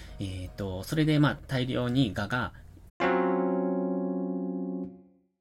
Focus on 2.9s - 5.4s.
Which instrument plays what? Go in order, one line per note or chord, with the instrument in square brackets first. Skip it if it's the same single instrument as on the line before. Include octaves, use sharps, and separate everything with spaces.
[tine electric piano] F#3 C4 C#4 F4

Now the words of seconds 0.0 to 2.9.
えっ、ー、と、それでまあ大量にガが、